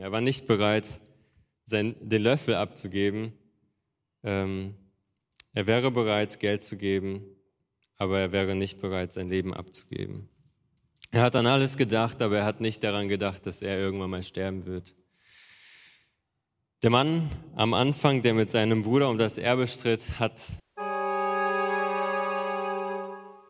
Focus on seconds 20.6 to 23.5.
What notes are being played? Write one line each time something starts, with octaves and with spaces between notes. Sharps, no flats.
G3 G#4 C#5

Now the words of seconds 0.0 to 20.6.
Er war nicht bereit, sein, den Löffel abzugeben. Ähm, er wäre bereit, Geld zu geben, aber er wäre nicht bereit, sein Leben abzugeben. Er hat an alles gedacht, aber er hat nicht daran gedacht, dass er irgendwann mal sterben wird. Der Mann am Anfang, der mit seinem Bruder um das Erbe stritt, hat